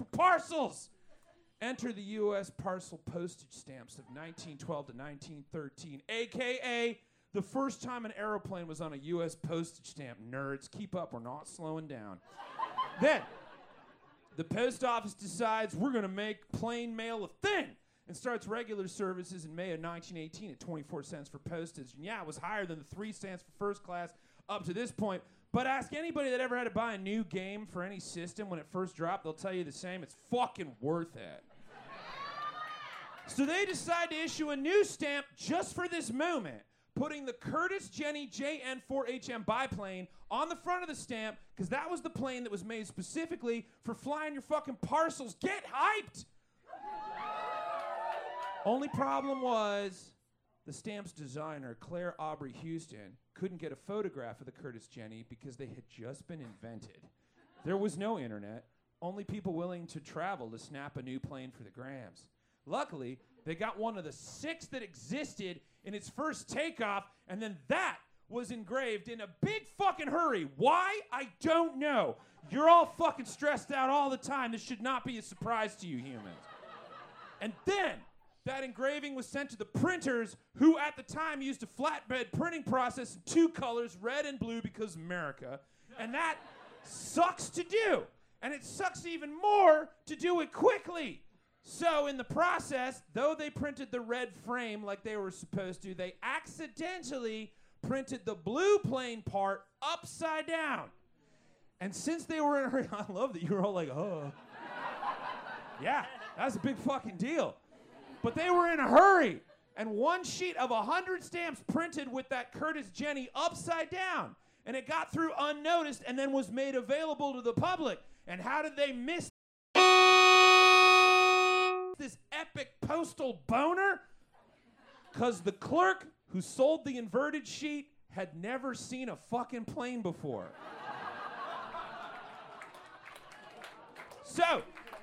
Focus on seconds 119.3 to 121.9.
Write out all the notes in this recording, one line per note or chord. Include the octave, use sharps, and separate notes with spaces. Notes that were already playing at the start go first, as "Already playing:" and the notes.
F#4 D#6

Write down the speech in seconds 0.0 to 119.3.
for parcels? Enter the U.S. parcel postage stamps of 1912 to 1913, aka the first time an aeroplane was on a U.S. postage stamp. Nerds, keep up, we're not slowing down. then, the post office decides we're going to make plane mail a thing and starts regular services in May of 1918 at 24 cents for postage. And yeah, it was higher than the three cents for first class up to this point. But ask anybody that ever had to buy a new game for any system when it first dropped, they'll tell you the same. It's fucking worth it. So they decide to issue a new stamp just for this moment, putting the Curtiss Jenny JN4HM biplane on the front of the stamp because that was the plane that was made specifically for flying your fucking parcels. Get hyped! Only problem was the stamp's designer, Clair Aubrey Huston, couldn't get a photograph of the Curtiss Jenny because they had just been invented. There was no internet, only people willing to travel to snap a new plane for the grams. Luckily, they got one of the six that existed in its first takeoff, and then that was engraved in a big fucking hurry. Why? I don't know. You're all fucking stressed out all the time. This should not be a surprise to you humans. And then that engraving was sent to the printers, who at the time used a flatbed printing process in two colors, red and blue, because America. And that sucks to do. And it sucks even more to do it quickly. So, in the process, though they printed the red frame like they were supposed to, they accidentally printed the blue plane part upside down. And since they were in a hurry, I love that you were all like, oh. yeah, that's a big fucking deal. But they were in a hurry. And one sheet of 100 stamps printed with that Curtiss Jenny upside down. And it got through unnoticed and then was made available to the public. And how did they miss